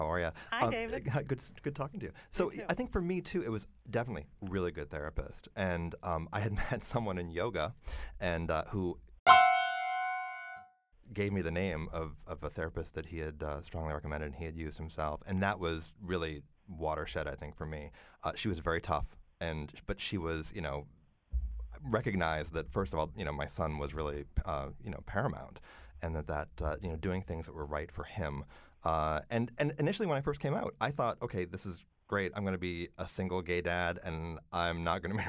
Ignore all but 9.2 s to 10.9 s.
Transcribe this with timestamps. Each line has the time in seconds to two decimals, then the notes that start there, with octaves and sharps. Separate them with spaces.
9.27 F5 F#5 C6 E6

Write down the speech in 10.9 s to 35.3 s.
gave me the name of, of a therapist that he had uh, strongly recommended and he had used himself, and that was really watershed, I think, for me. Uh, she was very tough, and but she was, you know, recognized that first of all, you know, my son was really, uh, you know, paramount, and that that uh, you know, doing things that were right for him. Uh, and and initially, when I first came out, I thought, okay, this is great. I'm going to be a single gay dad, and I'm not going to be in